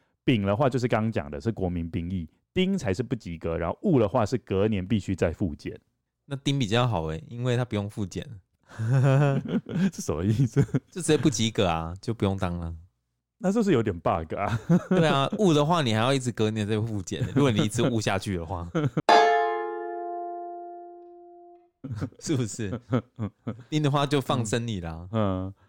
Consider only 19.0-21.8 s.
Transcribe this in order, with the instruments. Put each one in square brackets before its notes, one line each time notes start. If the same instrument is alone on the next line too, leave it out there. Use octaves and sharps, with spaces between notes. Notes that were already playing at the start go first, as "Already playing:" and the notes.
[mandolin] F4 [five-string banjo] G#4 A4